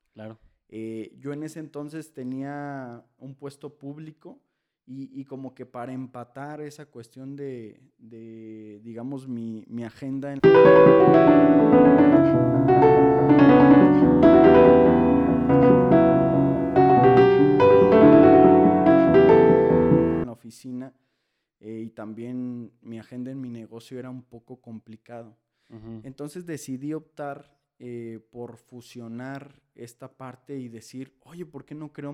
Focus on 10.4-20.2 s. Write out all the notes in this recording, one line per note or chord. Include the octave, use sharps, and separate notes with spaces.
E3 G4
B4
E3 C#5
B4
E3 G4
F#4
E3
E4
F#2 D4
F#2
A3
F#2 B3
C#4
F#2
D4
C#2 E4
B2
C#2
F#4
C#2
A4
C#2
C#2
D4
C#2 C#4
B3
C#2 C#4
D4
F#3
E2
F#3 E4
F#4
E2 G4
B4
E2 G4
E2
C#3
E2
C#2 B3
B3
F#3
F#3 E4
C#2
C#2
C#2
C#2 F#4
F#4
B2
G4
F#3 G4
D3
G2 B4
G4
F#3
A3
D3 E4
E4
G2 F#4
F#4
F#3
F#3
C#3 E4
E2
G4
E2 A4
E3
E2
E3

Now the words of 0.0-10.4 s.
Claro. Eh, yo en ese entonces tenía un puesto público y, y como que para empatar esa cuestión de, de digamos, mi, mi, agenda en